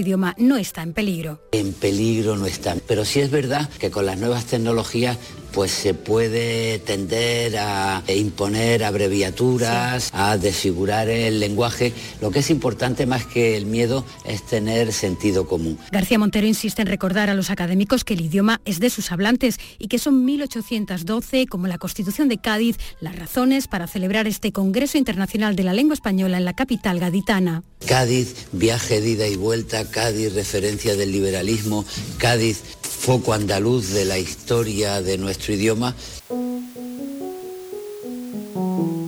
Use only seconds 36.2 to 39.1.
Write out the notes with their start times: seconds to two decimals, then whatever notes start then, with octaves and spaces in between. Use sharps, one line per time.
36.30 B3
36.76 B3
36.98 C#4
37.20 F#4
37.43 F#4
37.72 G#4
38.03 B3
38.33 G#3
38.55 F#3
38.78 E3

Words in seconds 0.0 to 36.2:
idioma no está en peligro. En peligro no está, pero sí es verdad que con las nuevas tecnologías pues se puede tender a imponer abreviaturas, a desfigurar el lenguaje. Lo que es importante más que el miedo es tener sentido común. García Montero insiste en recordar a los académicos que el idioma es de sus hablantes y que son 1812, como la Constitución de Cádiz, las razones para celebrar este Congreso Internacional de la Lengua Española en la capital gaditana. Cádiz, viaje de ida y vuelta, Cádiz, referencia del liberalismo, Cádiz, foco andaluz de la historia de nuestro idioma,